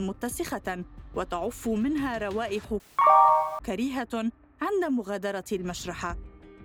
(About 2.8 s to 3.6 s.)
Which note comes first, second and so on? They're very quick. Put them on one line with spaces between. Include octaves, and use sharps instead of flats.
C#6 A#5 D6 D#5 G5